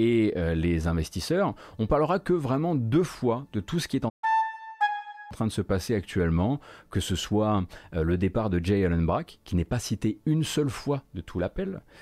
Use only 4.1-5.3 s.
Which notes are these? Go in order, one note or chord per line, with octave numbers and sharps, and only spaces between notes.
A5
G#5